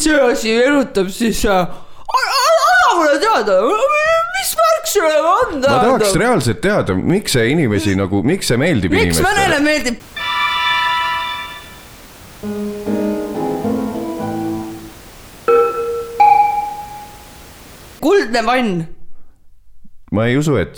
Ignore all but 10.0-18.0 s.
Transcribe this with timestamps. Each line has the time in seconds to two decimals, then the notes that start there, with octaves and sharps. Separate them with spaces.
10.16 E5 B5 D6 F6 A6
12.43 G#3
12.86 G#3 A#3 D4 D#4
13.34 D#3 E3 C4 F4 G#4
13.64 A3 B3 C4 A#4 F5
13.92 B3 E4
14.18 A2 E3 F#5 G5
15.48 A#4
16.20 G#5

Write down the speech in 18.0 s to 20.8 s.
kuldne vann? ma ei usu, et